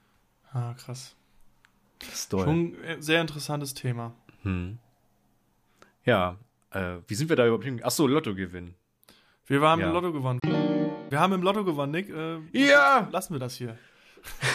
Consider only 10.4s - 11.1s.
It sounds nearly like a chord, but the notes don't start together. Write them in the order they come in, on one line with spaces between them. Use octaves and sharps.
D#3 F#3 A#3 D4